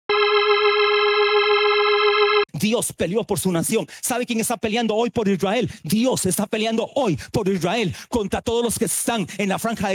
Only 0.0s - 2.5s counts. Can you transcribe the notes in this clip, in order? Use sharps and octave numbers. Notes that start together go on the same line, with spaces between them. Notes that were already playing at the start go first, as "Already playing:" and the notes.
G#4 C6 E6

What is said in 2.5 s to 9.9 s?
Dios peleó por su nación. ¿Sabe quién está peleando hoy por Israel? Dios está peleando hoy por Israel contra todos los que están en la franja de